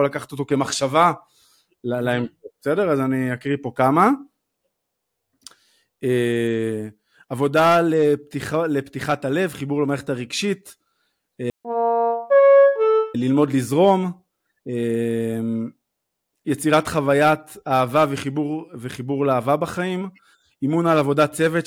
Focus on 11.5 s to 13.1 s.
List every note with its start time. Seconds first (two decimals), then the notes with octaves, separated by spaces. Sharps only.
11.66 A#3
12.31 C#5
12.78 A4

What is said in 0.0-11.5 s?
לקחת אותו כמחשבה להם, בסדר? אז אני אקריא פה כמה. עבודה לפתיח, לפתיחת הלב, חיבור למערכת הרגשית, אה,